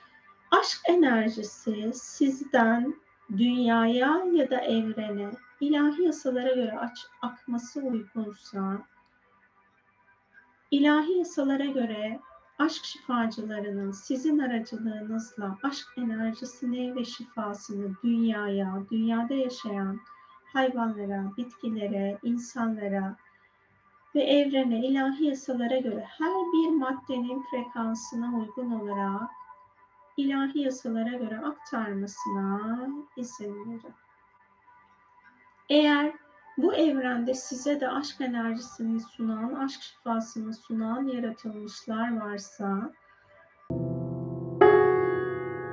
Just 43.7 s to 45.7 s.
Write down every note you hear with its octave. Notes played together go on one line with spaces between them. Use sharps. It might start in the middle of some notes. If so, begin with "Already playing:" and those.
Already playing: E2 C3 F3
F#4 G#4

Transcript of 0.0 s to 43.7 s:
Aşk enerjisi sizden dünyaya ya da evrene ilahi yasalara göre aç, akması uygunsa, ilahi yasalara göre aşk şifacılarının sizin aracılığınızla aşk enerjisini ve şifasını dünyaya, dünyada yaşayan hayvanlara, bitkilere, insanlara ve evrene, ilahi yasalara göre her bir maddenin frekansına uygun olarak ilahi yasalara göre aktarmasına izin verin. Eğer bu evrende size de aşk enerjisini sunan, aşk şifasını sunan yaratılmışlar varsa,